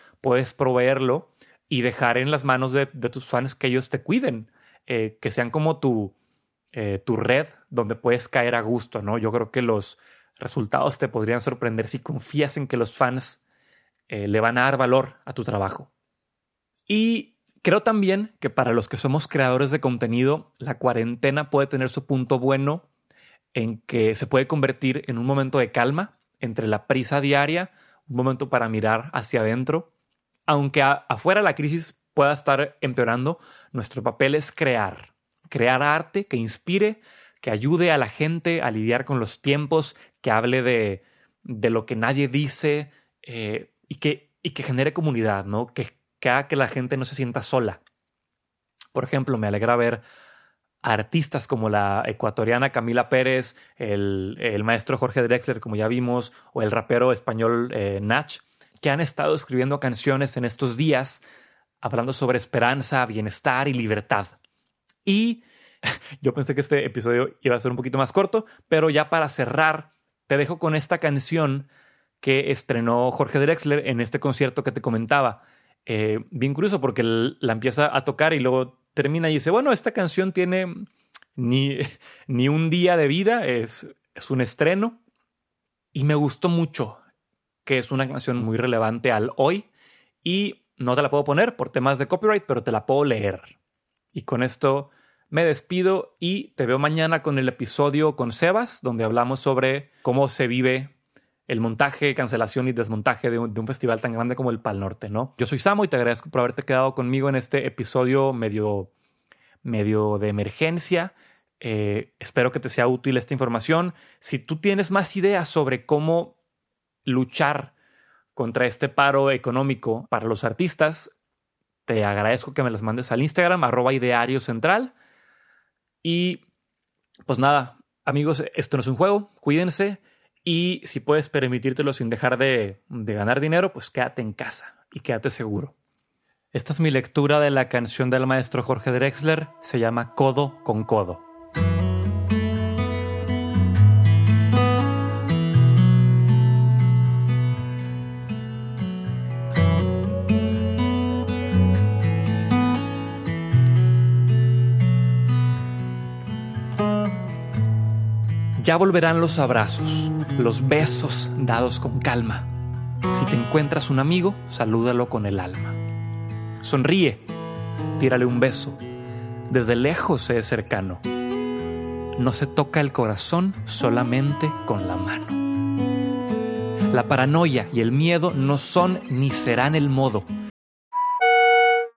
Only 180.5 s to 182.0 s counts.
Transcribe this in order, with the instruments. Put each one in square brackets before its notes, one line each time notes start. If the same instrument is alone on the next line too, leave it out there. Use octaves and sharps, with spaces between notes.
[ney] B5
[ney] A#4 [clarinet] F#5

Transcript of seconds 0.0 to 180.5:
puedes proveerlo y dejar en las manos de, tus fans que ellos te cuiden, eh, que sean como tu, eh, tu red donde puedes caer a gusto, ¿no? Yo creo que los resultados te podrían sorprender si confías en que los fans eh, le van a dar valor a tu trabajo. Y creo también que para los que somos creadores de contenido, la cuarentena puede tener su punto bueno en que se puede convertir en un momento de calma entre la prisa diaria, un momento para mirar hacia adentro. Aunque afuera la crisis pueda estar empeorando, nuestro papel es crear, crear arte que inspire, que ayude a la gente a lidiar con los tiempos, que hable de, de lo que nadie dice, eh, y que, y que genere comunidad, ¿no? Que, que haga que la gente no se sienta sola. Por ejemplo, me alegra ver artistas como la ecuatoriana Camila Pérez, el, el, maestro Jorge Drexler, como ya vimos, o el rapero español eh, Nach, que han estado escribiendo canciones en estos días hablando sobre esperanza, bienestar y libertad. Y yo pensé que este episodio iba a ser un poquito más corto, pero ya para cerrar, te dejo con esta canción que estrenó Jorge Drexler en este concierto que te comentaba. Eh, bien curioso porque la empieza a tocar y luego termina y dice, bueno, esta canción tiene ni, ni un día de vida, es, es un estreno y me gustó mucho, que es una canción muy relevante al hoy y no te la puedo poner por temas de copyright, pero te la puedo leer. Y con esto me despido y te veo mañana con el episodio con Sebas, donde hablamos sobre cómo se vive el montaje, cancelación y desmontaje de un, festival tan grande como el Pal Norte, ¿no? Yo soy Samo y te agradezco por haberte quedado conmigo en este episodio medio, medio de emergencia. Eh, espero que te sea útil esta información. Si tú tienes más ideas sobre cómo luchar contra este paro económico para los artistas, te agradezco que me las mandes al Instagram, arroba ideario central. Y pues nada, amigos, esto no es un juego, cuídense y si puedes permitírtelo sin dejar de, ganar dinero, pues quédate en casa y quédate seguro. Esta es mi lectura de la canción del maestro Jorge Drexler, se llama Codo con Codo. Ya volverán los abrazos, los besos dados con calma. Si te encuentras un amigo, salúdalo con el alma. Sonríe, tírale un beso. Desde lejos se es cercano. No se toca el corazón solamente con la mano. La paranoia y el miedo no son ni serán el modo.